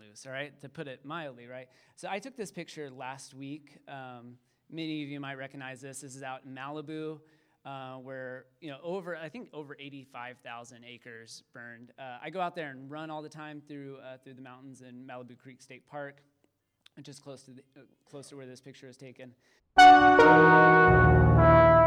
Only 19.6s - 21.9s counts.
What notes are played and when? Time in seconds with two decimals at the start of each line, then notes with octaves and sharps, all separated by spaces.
19.78 D4 F#4 F#5
20.19 E3 D#4 A#4
20.84 A#1 D#2
21.37 E4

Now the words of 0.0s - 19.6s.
loose, all right, to put it mildly, right? So, I took this picture last week. Um, many of you might recognize this. This is out in Malibu uh, where you know over I think over 85,000 acres burned. Uh, I go out there and run all the time through uh, through the mountains in Malibu Creek State Park, which is close to the, uh, close to where this picture is taken.